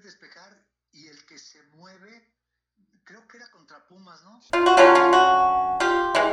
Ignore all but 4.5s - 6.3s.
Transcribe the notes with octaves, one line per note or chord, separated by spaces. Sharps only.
F4
F#4
D3 F#3 A#3 C#4 F4 G4
F4
F#4
F4 G4
E3 G#3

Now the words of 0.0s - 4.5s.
despejar y el que se mueve, creo que era contra Pumas, ¿no?